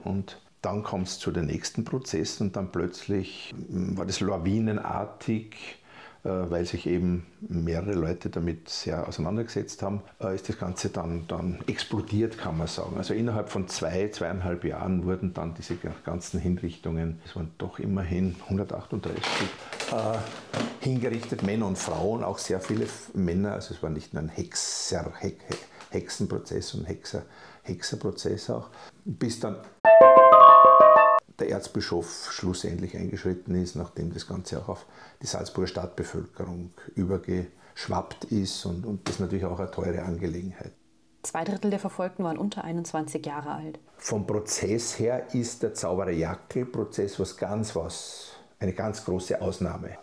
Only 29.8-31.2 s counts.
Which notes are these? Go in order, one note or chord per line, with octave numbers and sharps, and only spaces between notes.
E5 A5
C5
C5 C6
D#5 D#6
C#6
A5 D#6
C5
D#5
A5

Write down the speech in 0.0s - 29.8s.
Und dann kommt es zu den nächsten Prozessen und dann plötzlich war das lawinenartig äh, weil sich eben mehrere Leute damit sehr auseinandergesetzt haben, äh, ist das Ganze dann, dann explodiert, kann man sagen. Also innerhalb von zwei, zweieinhalb Jahren wurden dann diese ganzen Hinrichtungen, es waren doch immerhin 138 äh, hingerichtet, Männer und Frauen, auch sehr viele Männer, also es war nicht nur ein Hexer, Hexenprozess und Hexer, Hexerprozess auch, bis dann